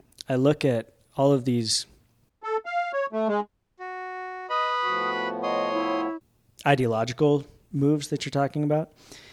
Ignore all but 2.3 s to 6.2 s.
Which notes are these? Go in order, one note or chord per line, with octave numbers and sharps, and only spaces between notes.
A4
F5
C#5
A3
G#3
F#4
B4 D#5 B5 D#6
A2 F3 B3 F#4
C#5 D#5 C6 D#6
E4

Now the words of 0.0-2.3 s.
I look at all of these